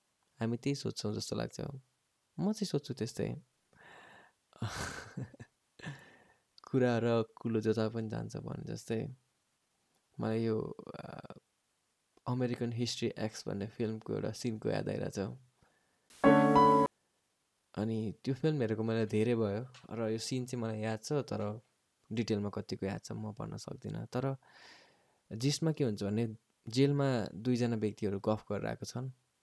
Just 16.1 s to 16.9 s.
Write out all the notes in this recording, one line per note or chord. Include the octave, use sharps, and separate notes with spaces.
D3 A3 C#4 C#5
B5